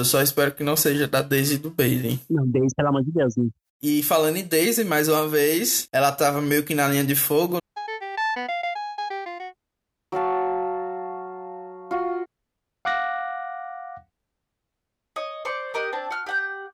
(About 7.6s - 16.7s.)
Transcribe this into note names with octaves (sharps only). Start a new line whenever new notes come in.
G#5
A4
G4
A5
B3
F5
F5
G#5
G#5
G4
F4
F#4
F#3 F#4 F5 A5
F4 F#4
F5 F#5 D6 F#6 A#6
C#5 D#5
C5 D5 C#6
G4 A#4 D#5 F#5
C4 D4 A5
F#4 F6
G4 F#5 G6